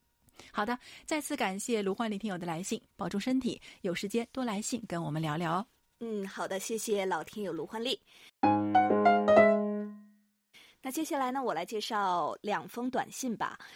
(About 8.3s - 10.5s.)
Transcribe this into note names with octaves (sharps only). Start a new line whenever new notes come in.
G#2 G#5
F#5
G#3
F5
D#5
G#3 E5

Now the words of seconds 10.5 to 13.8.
那接下来呢，我来介绍两封短信吧。